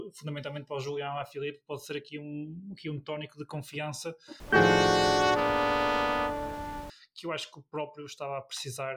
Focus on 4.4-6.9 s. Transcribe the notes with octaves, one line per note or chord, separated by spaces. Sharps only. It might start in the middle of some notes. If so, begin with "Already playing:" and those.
A2 D#3 F3 D4 F#4 G#4 G6
A#3 B3